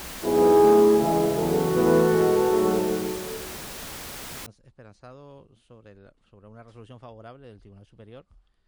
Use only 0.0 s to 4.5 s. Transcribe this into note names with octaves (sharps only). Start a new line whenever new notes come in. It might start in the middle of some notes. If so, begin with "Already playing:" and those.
G#2 F#3 B3 E4 G#4
D2 D3 A3
C#2 C#3 E3 G#3 E4 G#4
E2 C#3 F#3 F#4 A4
A2 E3 B3
B2 G#3 B3
G#2 F#3 A3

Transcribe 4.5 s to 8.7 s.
esperanzado sobre, sobre una resolución favorable del Tribunal Superior